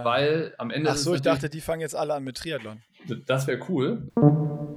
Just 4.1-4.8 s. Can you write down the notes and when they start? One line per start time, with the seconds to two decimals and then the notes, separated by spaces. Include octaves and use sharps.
4.17 A#3
4.22 D3
4.27 D#3